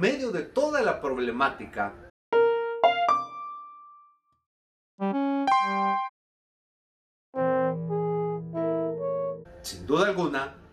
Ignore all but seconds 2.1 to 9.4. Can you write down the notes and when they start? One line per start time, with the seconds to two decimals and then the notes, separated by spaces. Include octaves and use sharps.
2.32 A#4
2.84 F5
3.09 D6
5.01 G3
5.13 C#4
5.47 G5 C6
5.61 G3
7.35 E2 A#2 E3 C4
7.90 G#4
8.55 A3 B3 E4 A#4
9.00 C#5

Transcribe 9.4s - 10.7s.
sin duda alguna,